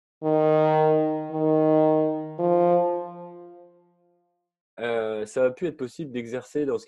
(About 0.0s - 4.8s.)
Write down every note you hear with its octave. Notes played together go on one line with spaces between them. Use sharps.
D#3
D#3
F3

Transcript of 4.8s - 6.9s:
euh, ça va plus être possible d'exercer dans ce